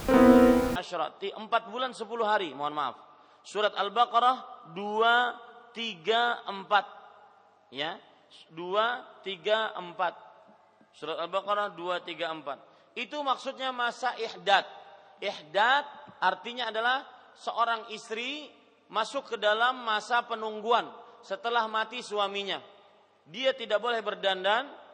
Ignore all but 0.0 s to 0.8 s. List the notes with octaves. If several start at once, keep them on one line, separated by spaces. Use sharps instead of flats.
B3 C4 E4 A#4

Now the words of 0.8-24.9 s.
ashrat empat bulan sepuluh hari. Mohon maaf. Surat al-baqarah dua tiga empat. Ya. Dua tiga empat. Surat al-baqarah dua tiga empat. Itu maksudnya masa ihdad. Ihdad artinya adalah seorang istri masuk ke dalam masa penungguan setelah mati suaminya. Dia tidak boleh berdandan,